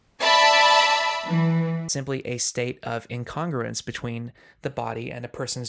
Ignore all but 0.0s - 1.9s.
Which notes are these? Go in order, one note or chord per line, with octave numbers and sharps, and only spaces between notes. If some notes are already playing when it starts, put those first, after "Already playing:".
D5 E5 A5 B5 E6
E3